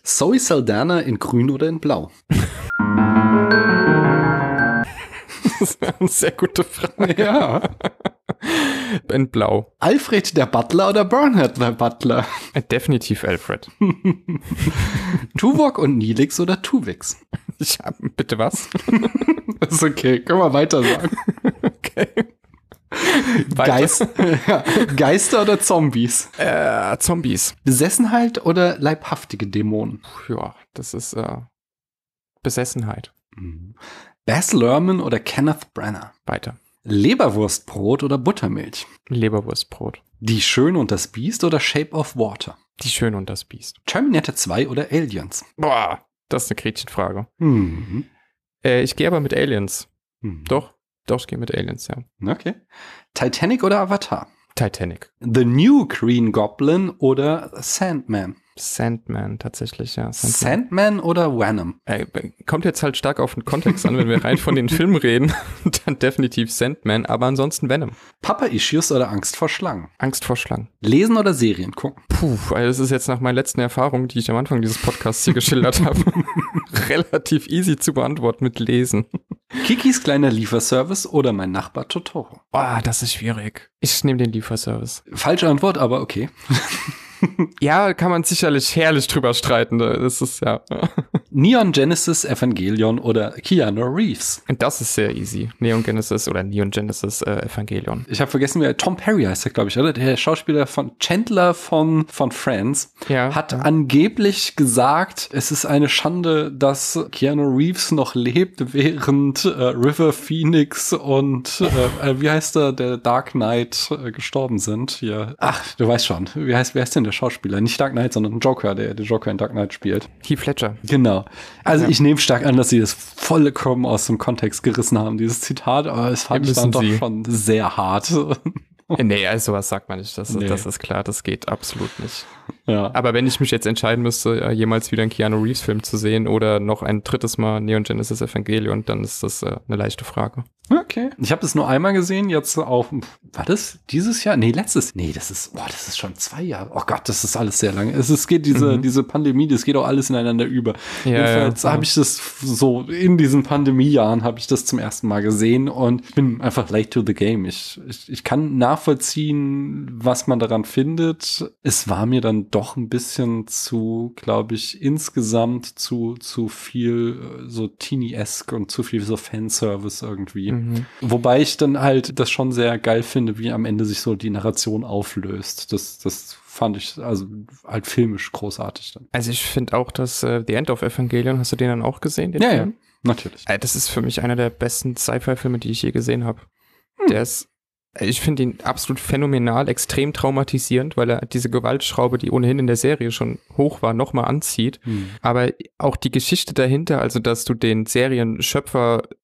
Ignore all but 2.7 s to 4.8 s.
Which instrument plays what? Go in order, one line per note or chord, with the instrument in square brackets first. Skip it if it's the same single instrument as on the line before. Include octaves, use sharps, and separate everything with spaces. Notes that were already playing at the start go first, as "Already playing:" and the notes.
Already playing: [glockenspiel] F6
[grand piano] G#2
A2
A2
G#3
[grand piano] A3 [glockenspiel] G6
[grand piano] F#3
D#3
C#3
C#3
C#3
[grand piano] A#2 [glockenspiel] G6